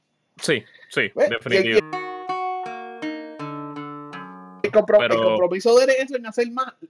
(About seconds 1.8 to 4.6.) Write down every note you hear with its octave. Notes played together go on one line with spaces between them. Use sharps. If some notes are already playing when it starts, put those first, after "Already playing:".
Already playing: D#3
F#4
F#4
A#3
D#4
D3
D3
F#2